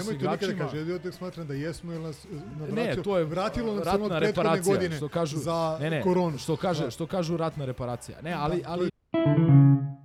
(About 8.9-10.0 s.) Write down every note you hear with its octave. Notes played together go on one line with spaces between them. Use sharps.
E4
D3
E3
C#3